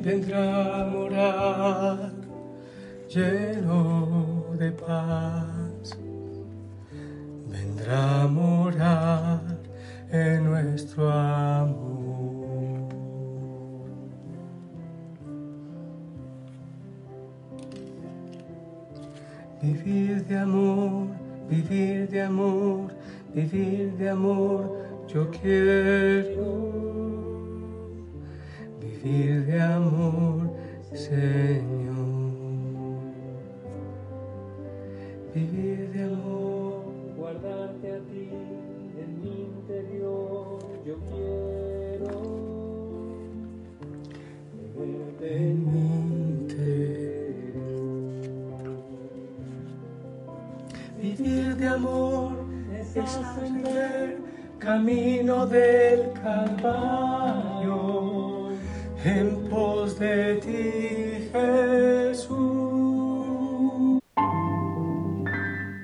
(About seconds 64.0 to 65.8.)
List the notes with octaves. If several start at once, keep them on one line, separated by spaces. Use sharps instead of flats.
G2 A5 C6
E3
G2
G3
E3
G2
G3
G2
A6
G3 G6 B6
G3
G3